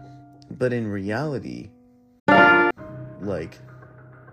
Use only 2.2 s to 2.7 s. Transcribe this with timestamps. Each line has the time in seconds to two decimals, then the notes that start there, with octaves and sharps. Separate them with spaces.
2.28 D4
2.31 F5
2.34 A#4
2.38 F4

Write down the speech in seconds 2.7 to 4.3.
like,